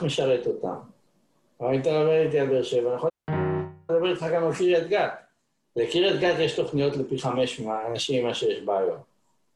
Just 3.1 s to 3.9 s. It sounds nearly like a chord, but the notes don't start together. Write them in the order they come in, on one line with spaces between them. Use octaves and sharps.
D#3 F#2 F#3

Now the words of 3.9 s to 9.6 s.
לדבר איתך גם על קריית גת. לקריית גת יש תוכניות לפי חמש מהאנשים ממה שיש בה היום,